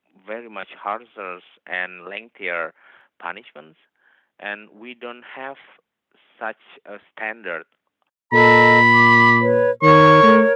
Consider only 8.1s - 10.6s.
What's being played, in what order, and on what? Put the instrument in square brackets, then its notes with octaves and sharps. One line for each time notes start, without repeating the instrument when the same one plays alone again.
[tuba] A#2 [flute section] A4 D#5 A#5 [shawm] B5
[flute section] D6
B4 C#5
[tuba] D#3 [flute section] A#4 C#5 [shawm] C#6
[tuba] A3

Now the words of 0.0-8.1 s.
very much harsher and lengthier punishments, and we don't have such a standard